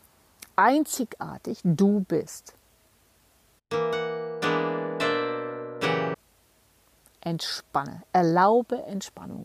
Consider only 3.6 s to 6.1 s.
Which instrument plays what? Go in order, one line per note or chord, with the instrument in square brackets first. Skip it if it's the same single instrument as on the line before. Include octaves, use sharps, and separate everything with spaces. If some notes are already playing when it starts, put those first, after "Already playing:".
[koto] E3 A#3
F#5
E3 G#3 A#3 B3 D4
B2 A#3 D4 C5 D5 E5
A#2 C#3 E3 F#3 G4 F#5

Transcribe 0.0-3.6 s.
einzigartig du bist.